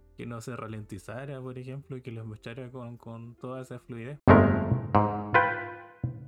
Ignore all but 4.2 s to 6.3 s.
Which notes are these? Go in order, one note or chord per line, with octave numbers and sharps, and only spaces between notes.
G1 F2 G#3 A3 A#4
G#2
F4 B4 G5